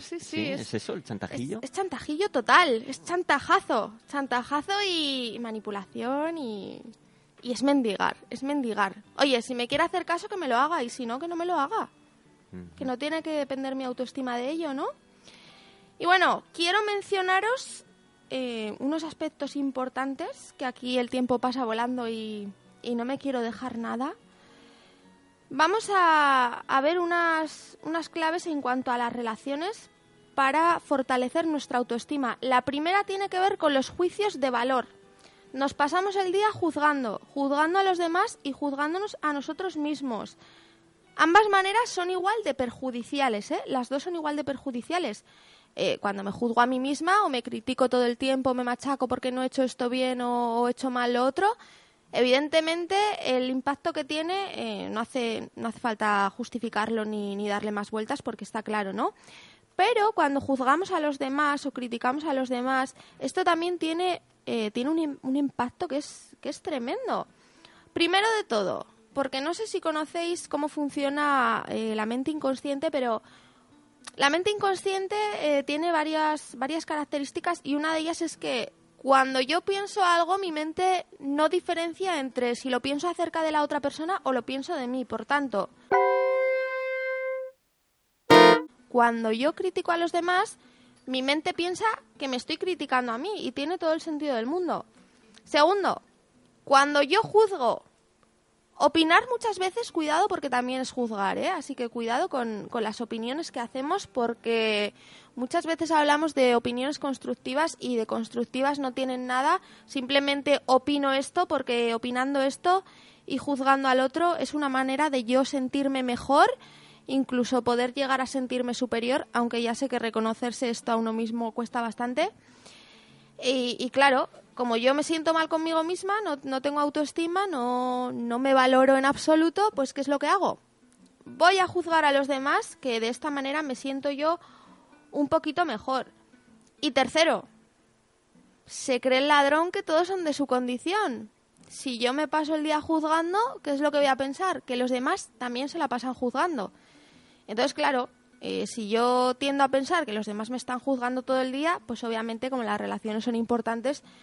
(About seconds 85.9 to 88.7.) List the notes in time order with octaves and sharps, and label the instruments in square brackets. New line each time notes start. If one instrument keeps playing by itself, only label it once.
[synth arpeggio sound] G4 F#5 B5 [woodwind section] C5
[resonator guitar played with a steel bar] F3 A3 [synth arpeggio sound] D#4 [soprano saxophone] A#4 [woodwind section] B4 B5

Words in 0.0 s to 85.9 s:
sí, sí, ¿Es, es- eso el chantajillo? Es, es chantajillo total, es chantajazo. Chantajazo y, y manipulación y, y es mendigar, es mendigar. Oye, si me quiere hacer caso que me lo haga y si no, que no me lo haga. Que no tiene que depender mi autoestima de ello, ¿no? Y bueno, quiero mencionaros eh, unos aspectos importantes, que aquí el tiempo pasa volando y, y no me quiero dejar nada. Vamos a, a ver unas, unas claves en cuanto a las relaciones para fortalecer nuestra autoestima. La primera tiene que ver con los juicios de valor. Nos pasamos el día juzgando, juzgando a los demás y juzgándonos a nosotros mismos. Ambas maneras son igual de perjudiciales, ¿eh? Las dos son igual de perjudiciales. Eh, cuando me juzgo a mí misma o me critico todo el tiempo, me machaco porque no he hecho esto bien o, he hecho mal lo otro, evidentemente el impacto que tiene eh, no, hace, no hace falta justificarlo ni, darle más vueltas porque está claro, ¿no? Pero cuando juzgamos a los demás o criticamos a los demás, esto también tiene, eh, tiene un, un impacto que es, que es tremendo. Primero de todo, porque no sé si conocéis cómo funciona eh, la mente inconsciente, pero la mente inconsciente eh, tiene varias, varias características y una de ellas es que cuando yo pienso algo, mi mente no diferencia entre si lo pienso acerca de la otra persona o lo pienso de mí. Por tanto,